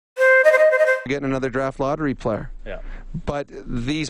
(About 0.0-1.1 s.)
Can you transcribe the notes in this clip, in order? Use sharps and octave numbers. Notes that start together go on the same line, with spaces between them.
C5
D#5
C5
D#5
C5
D#5
C5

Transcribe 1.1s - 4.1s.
getting another draft lottery player." Yeah. But these